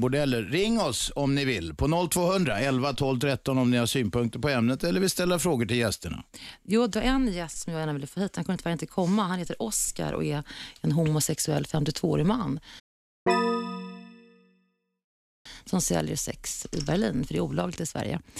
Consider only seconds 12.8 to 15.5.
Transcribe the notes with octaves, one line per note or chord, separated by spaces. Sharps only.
F#3 A#3 B5 D#6 A6 E7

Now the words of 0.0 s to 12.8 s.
bordeller. Ring oss om ni vill på 0200 11 12 13 om ni har synpunkter på ämnet eller vill ställa frågor till gästerna. Jo, det är en gäst som jag gärna ville få hit. Han kunde tyvärr inte komma. Han heter Oskar där och är en homosexuell 52-årig man